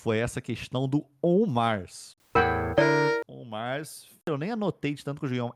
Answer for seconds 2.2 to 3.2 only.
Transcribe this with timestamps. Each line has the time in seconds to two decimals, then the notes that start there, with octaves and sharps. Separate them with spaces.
2.35 E2 A2 A#4 F#5 G5 B5
2.78 D3 E4 A#4 D5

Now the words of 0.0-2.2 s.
Foi essa questão do On Mars.